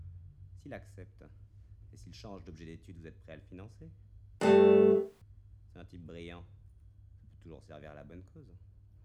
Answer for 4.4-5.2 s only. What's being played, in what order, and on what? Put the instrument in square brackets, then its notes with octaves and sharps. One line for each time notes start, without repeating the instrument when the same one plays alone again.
[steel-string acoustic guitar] G2 A3